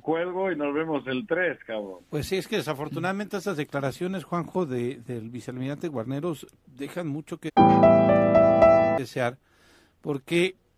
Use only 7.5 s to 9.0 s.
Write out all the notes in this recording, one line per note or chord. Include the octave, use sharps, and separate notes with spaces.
A2 E3 G3 B3 G5
E5
D5
E5
E5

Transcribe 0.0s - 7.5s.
Cuelgo y nos vemos el 3, cabrón. Pues sí, es que desafortunadamente esas declaraciones, Juanjo, de, del vicealmirante Guarneros dejan mucho que